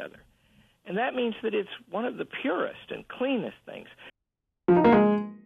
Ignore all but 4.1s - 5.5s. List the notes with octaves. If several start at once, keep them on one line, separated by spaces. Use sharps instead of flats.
F3
D#4
A#3
G#3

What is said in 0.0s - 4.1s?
other. And that means that it's one of the purest and cleanest things.